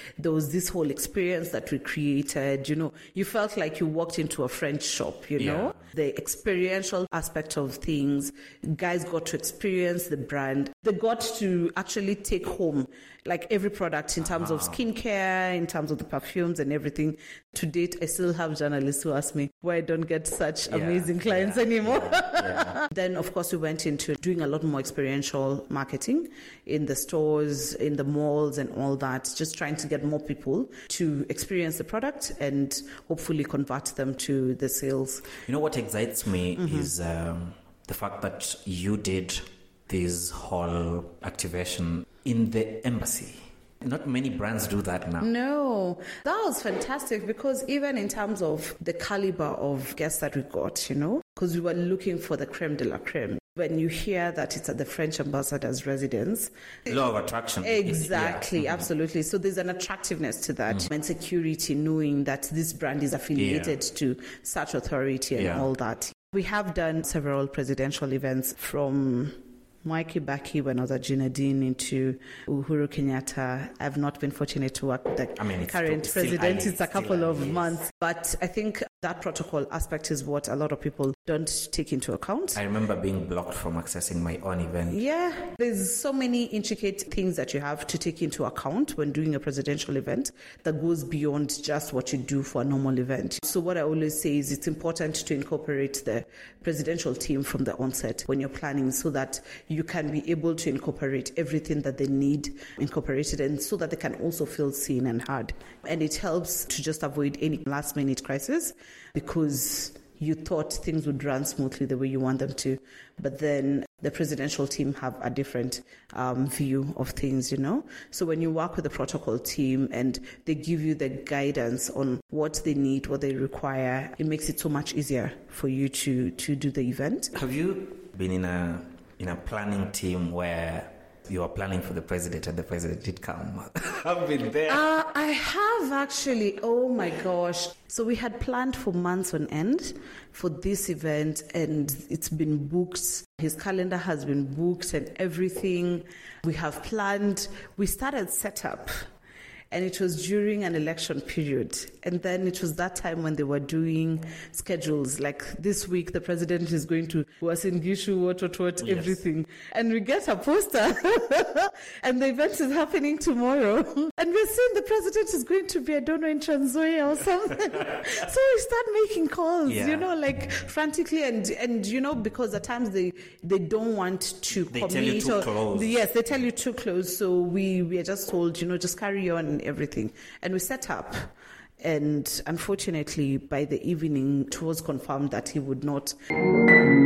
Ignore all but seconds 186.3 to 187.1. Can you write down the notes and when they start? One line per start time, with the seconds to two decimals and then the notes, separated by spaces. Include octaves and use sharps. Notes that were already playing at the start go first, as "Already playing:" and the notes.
Already playing: D#2 C7
186.39 F#3
186.53 A#3
186.68 F3 B6
186.83 C#3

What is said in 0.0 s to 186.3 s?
there was this whole experience that we created. You know, you felt like you walked into a French shop, you Yeah. know, the experiential aspect of things. Guys got to experience the brand. They got to actually take home like every product in terms of skincare, in terms of the perfumes and everything. To date, I still have journalists who ask me why I don't get such Yeah, amazing clients yeah, anymore. yeah. Then, of course, we went into doing a lot more experiential marketing in the stores, in the malls, and all that, just trying to get more people to experience the product and hopefully convert them to the sales. You know what excites me Mm-hmm. is um, the fact that you did this whole activation in the embassy. Not many brands do that now. No, that was fantastic because even in terms of the caliber of guests that we got, you know, because we were looking for the creme de la creme. When you hear that it's at the French ambassador's residence, Law of attraction. Exactly, Yeah. absolutely. So there's an attractiveness to that mm. and security, knowing that this brand is affiliated to such authority and Yeah. all that. We have done several presidential events from Mwai Kibaki when I was at Gina Din into Uhuru Kenyatta. I've not been fortunate to work with the I mean, current still- still president. early, it's a couple of months. But I think that protocol aspect is what a lot of people don't take into account. I remember being blocked from accessing my own event. Yeah, there's so many intricate things that you have to take into account when doing a presidential event that goes beyond just what you do for a normal event. So what I always say is it's important to incorporate the presidential team from the onset when you're planning so that you can be able to incorporate everything that they need incorporated and so that they can also feel seen and heard. And it helps to just avoid any last minute crisis because you thought things would run smoothly the way you want them to, but then the presidential team have a different um, view of things, you know? So when you work with the protocol team and they give you the guidance on what they need, what they require, it makes it so much easier for you to, to do the event. Have you been in a in a planning team where you are planning for the president and the president did come? I've been there. Uh, I have actually. Oh my gosh. So we had planned for months on end for this event and it's been booked. His calendar has been booked and everything. We have planned. We started setup and it was during an election period. And then it was that time when they were doing schedules. Like this week, the president is going to Uasin Gishu, what, what, what, Yes. everything. And we get a poster and the event is happening tomorrow. And we're saying the president is going to be, I don't know, in Trans Nzoia or something. so we start making calls, Yeah. you know, like frantically. And, and, you know, because at times they, they don't want to They commit. tell you too or- close. Yes, they tell you too close. So we, we are just told, you know, just carry on and everything. And we set up. And unfortunately, by the evening, it was confirmed that he would not